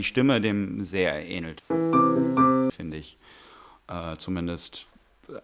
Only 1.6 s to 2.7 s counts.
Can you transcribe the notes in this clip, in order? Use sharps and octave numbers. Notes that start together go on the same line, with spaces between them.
E3
C3 D6
C3
C3 D6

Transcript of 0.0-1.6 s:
die Stimme dem sehr ähnelt,